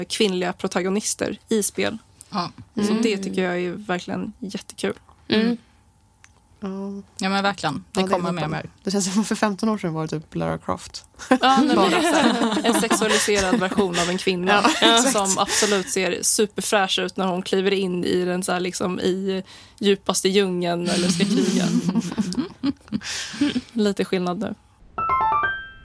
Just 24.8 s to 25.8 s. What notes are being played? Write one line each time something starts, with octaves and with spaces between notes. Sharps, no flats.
E6
C6
A5
D6
G6